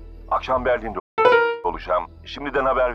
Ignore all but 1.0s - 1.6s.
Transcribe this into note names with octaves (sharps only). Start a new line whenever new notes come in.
A4
B4
A#4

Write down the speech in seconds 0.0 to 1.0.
Akşam Berlin'de